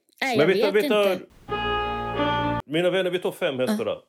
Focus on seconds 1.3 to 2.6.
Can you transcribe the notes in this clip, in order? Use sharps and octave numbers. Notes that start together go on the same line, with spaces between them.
A#1 A#2 F3 G#4
D4